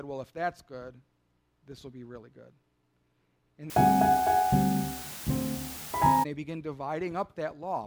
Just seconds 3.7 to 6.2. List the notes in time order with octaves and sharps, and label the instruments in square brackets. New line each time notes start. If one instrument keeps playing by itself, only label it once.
[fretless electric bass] D2 D3 G3 C4 [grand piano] F#5 G#5
[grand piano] F#5 G#5
F#5 G#5
[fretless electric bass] D2 D3 G3 C4
D2 D3 G3 C4
[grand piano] B5
[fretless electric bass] D3 G3 C4 [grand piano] G#5 A#5